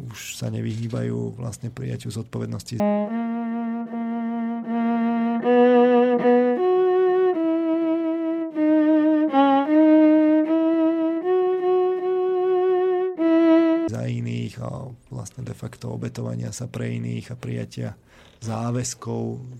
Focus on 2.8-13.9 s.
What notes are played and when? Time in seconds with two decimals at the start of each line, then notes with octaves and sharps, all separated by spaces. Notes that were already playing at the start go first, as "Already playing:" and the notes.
Already playing: G#3
3.11 A#3
3.88 A#3
4.65 A#3
5.43 B3
6.20 B3
6.60 F#4
7.36 E4
8.53 D#4
9.31 C#4
9.69 D#4
10.47 E4
11.24 F#4
11.63 F#4
12.01 F#4
13.18 E4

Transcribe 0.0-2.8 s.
Už sa nevyhýbajú vlastne prijatiu zodpovednosti